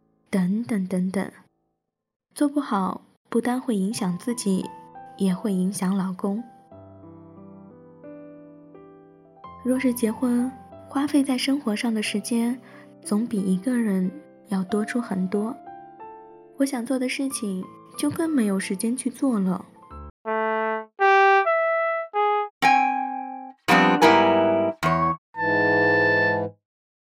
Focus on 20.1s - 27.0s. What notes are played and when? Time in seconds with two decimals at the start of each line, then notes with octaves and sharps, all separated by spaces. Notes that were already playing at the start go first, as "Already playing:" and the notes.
20.27 A3
21.01 G4
21.47 E5
22.14 G#4
22.62 C4 G5 G#5
23.68 F3 G3 B3 C4 D4
24.02 G#2 G3 B3 E4 A#4 G#5
24.83 E2 C#5
25.37 G#2 E3 A5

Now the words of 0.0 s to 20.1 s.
等等等等，做不好不单会影响自己，也会影响老公。若是结婚，花费在生活上的时间，总比一个人要多出很多。我想做的事情就更没有时间去做了，